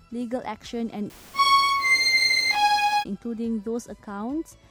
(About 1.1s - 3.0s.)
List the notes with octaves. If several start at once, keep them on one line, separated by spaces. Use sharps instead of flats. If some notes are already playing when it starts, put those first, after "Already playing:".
C#6
C7
G#5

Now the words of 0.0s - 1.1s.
legal action and